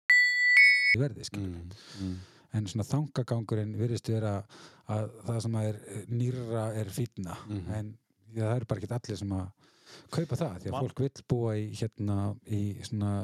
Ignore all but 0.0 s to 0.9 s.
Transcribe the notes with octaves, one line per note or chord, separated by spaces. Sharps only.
B6
C#7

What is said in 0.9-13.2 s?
í verði mm. En svona þangagangurinn virðist vera að það sem er nýra er fýtna en já, það eru bara ekki allir sem að kaupa það því að Va- fólk vill búa í hérna í svona